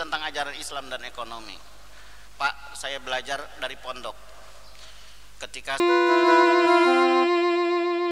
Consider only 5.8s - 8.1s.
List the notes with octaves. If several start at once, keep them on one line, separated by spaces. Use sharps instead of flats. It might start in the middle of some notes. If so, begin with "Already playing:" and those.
Already playing: F4
B4
E4
B4
E4
F5
C4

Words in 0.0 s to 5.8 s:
tentang ajaran Islam dan ekonomi Pak saya belajar dari pondok. Ketika